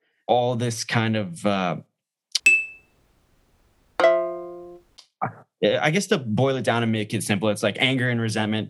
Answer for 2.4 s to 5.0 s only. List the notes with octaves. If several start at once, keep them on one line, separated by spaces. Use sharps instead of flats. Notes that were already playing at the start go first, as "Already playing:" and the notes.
E7
F3 E5